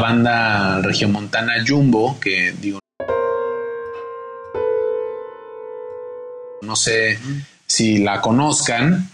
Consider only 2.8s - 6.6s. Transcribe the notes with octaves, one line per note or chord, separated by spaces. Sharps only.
C#5
A#4 C5
A4 B4